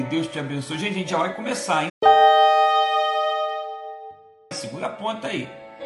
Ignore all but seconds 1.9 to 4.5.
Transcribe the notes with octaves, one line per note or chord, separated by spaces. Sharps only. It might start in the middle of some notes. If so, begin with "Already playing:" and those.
A4 D#5 G5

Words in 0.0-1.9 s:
Deus te abençoe. Gente, a gente já vai começar, hein?